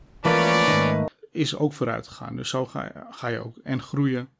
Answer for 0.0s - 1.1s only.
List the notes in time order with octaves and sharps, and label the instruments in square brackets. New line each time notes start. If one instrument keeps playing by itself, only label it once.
[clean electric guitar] E3 F3 [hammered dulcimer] A3 A#3 A#4 [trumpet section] C#4 D5 [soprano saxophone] B4
[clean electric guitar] G#2 D#3 [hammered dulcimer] D#5